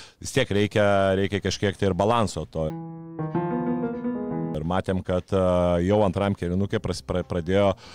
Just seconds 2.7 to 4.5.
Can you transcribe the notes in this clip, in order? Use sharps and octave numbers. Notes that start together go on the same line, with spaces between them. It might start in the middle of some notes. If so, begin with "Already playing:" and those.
Already playing: E3
D#3
F3
B3
B3
A#3
B3
B3
G#3
E3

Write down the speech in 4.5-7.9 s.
Ir matėm, kad uh, jau antram kirinukė pradėjo,